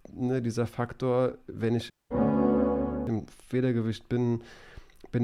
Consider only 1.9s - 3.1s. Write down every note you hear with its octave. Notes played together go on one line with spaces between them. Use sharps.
D2 B3 C#4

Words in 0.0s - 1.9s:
ne, dieser Faktor, wenn ich